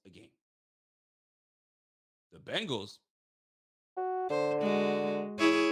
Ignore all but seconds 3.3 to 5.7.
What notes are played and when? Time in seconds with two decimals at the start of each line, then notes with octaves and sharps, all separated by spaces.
3.97 F#4
4.30 D3 C5
4.61 G#3 F#4
5.39 E4 G#4 C#5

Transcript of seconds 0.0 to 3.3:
a game. The Bengals,